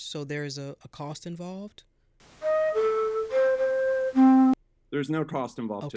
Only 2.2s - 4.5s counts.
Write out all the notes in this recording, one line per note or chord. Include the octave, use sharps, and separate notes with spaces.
D#5
A4
C5
C5
C4